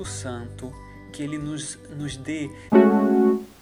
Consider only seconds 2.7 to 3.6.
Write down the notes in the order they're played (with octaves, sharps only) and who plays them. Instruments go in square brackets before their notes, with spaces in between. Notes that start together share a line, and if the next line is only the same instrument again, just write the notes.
[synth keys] G#3 A3 C#4 F#4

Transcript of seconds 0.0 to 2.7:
Santo que ele nos, nos dê